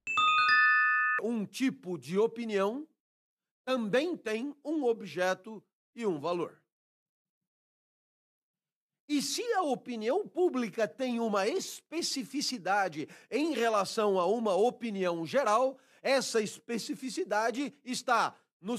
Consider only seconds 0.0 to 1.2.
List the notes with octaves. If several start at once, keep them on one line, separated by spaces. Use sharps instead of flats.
E7
D#6
D#7
F#6
A6